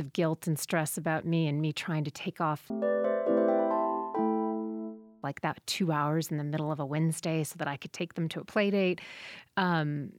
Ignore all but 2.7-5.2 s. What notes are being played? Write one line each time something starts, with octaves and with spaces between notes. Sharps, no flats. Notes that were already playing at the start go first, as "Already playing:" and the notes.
Already playing: A3 C4 G4
B4 D5
C5 E5
A3 C4 E4 G4 B4 D5
C5 E5
E5 G5
G5 B5
A5 C6
A3 E4 A4 G5 B5